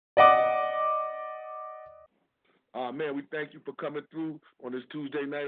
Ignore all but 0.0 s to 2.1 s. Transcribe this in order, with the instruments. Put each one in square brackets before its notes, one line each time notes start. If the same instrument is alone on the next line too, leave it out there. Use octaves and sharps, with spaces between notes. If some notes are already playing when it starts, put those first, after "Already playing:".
[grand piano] D5 D#5 F#5 D6